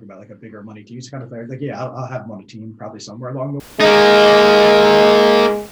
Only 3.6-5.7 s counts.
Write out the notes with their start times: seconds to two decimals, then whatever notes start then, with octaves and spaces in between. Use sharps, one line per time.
3.81 G#3 A#3 D#4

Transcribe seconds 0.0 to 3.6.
about like a bigger money teams kind of player. Like, yeah, I'll, I'll have him on a team probably somewhere along the